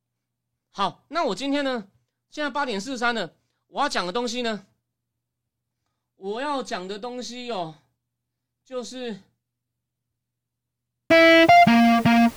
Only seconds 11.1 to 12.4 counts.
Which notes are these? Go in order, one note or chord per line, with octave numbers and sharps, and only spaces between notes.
E4
F5
A#3
A#3